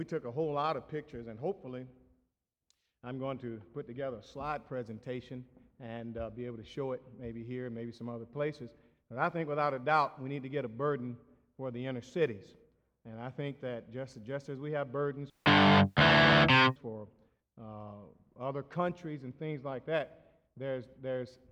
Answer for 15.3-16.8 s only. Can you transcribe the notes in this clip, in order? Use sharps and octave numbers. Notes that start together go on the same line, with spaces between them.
G2 D3
D2 E3
C3